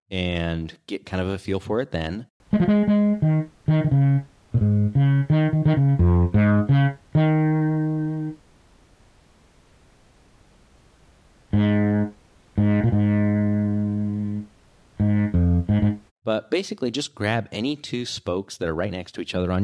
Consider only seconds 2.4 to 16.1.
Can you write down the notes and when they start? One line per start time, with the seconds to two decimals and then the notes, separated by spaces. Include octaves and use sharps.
2.53 G#3
2.60 F3
2.68 G#3
2.88 G#3
3.22 D#3
3.68 D#3
3.84 D#3
3.91 C#3
4.54 A#2
4.61 G#2
4.95 C#3
5.30 D#3
5.53 D#3
5.65 D#3
5.77 C#3
5.99 F2
6.34 G#2
6.69 C#3
7.15 D#3
11.53 G#2
12.58 G#2
12.84 A#2
12.92 G#2
15.00 G#2
15.34 F2
15.69 G#2
15.82 G#2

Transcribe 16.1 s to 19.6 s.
But basically, just grab any two spokes that are right next to each other on